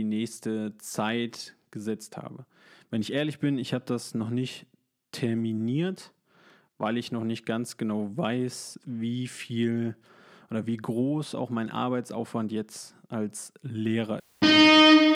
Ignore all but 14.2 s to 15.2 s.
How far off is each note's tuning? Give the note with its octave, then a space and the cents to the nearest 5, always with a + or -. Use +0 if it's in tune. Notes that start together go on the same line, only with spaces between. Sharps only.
D#4 -10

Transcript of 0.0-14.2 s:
nächste Zeit gesetzt habe. Wenn ich ehrlich bin, ich habe das noch nicht terminiert, weil ich noch nicht ganz genau weiß, wie viel oder wie groß auch mein Arbeitsaufwand jetzt als Lehrer